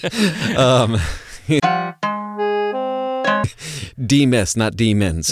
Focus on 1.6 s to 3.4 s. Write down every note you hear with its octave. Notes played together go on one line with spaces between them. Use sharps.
F3 G3 F#5
G#3
G#4
C4
G#3 C#5